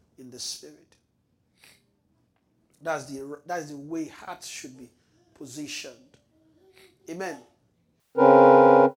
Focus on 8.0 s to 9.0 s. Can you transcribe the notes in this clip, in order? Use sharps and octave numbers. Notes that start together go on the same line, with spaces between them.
C#3 C4 C#4 A#4 B4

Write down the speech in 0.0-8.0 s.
in the spirit. That's the, that's the way hearts should be positioned. Amen.